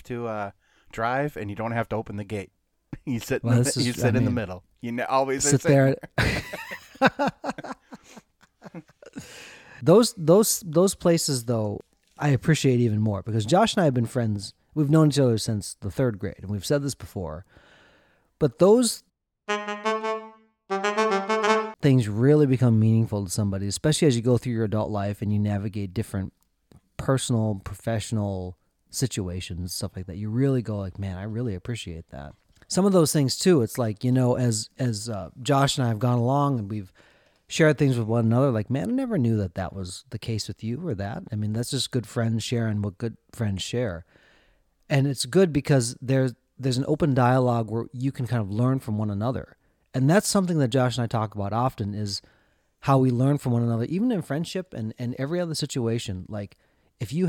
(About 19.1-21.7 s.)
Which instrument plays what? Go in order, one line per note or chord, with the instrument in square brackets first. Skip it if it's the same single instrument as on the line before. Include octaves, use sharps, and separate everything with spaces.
[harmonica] G#3
G#3
A3
A3
G3
G#3
A3
G3
A3
G#3
A3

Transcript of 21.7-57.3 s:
things really become meaningful to somebody, especially as you go through your adult life and you navigate different personal, professional situations, stuff like that. You really go like, man, I really appreciate that. Some of those things too. It's like you know, as as uh, Josh and I have gone along and we've shared things with one another. Like, man, I never knew that that was the case with you or that. I mean, that's just good friends sharing what good friends share, and it's good because there's there's an open dialogue where you can kind of learn from one another, and that's something that Josh and I talk about often is how we learn from one another, even in friendship and and every other situation. Like, if you